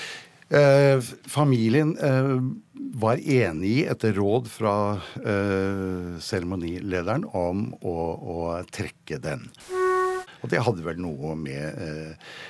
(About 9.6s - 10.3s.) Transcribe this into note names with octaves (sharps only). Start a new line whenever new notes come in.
F#4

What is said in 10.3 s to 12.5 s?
Og det hadde vel noe med eh,